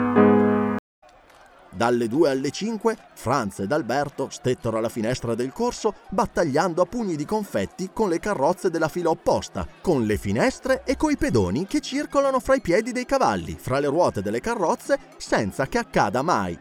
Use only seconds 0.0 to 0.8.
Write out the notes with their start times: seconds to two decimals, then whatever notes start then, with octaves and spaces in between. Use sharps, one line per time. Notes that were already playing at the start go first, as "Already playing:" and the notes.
Already playing: G#2 G#3 B3 G#4
0.16 G#2 G#3 B3 G#4